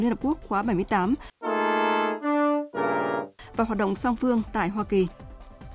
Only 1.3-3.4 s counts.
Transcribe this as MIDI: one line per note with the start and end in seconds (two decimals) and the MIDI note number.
1.43 2.14 57
1.43 2.14 58
1.43 2.14 63
1.43 2.14 65
1.43 2.14 68
1.43 2.14 69
2.22 2.57 62
2.74 3.20 43
2.74 3.20 46
2.74 3.20 49
2.74 3.20 57
2.74 3.20 58
2.74 3.20 70